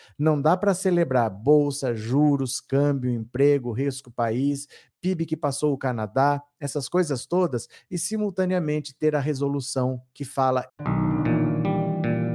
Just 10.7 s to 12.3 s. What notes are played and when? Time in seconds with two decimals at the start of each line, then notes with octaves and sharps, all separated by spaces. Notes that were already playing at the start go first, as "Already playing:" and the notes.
10.79 D3
10.86 B1 D#3
11.03 C#3
11.11 D3
11.18 D#3
11.25 A#2 E3
11.65 G3
12.04 A#2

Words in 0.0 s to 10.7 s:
Não dá para celebrar bolsa, juros, câmbio, emprego, risco país, PIB que passou o Canadá, essas coisas todas e simultaneamente ter a resolução que fala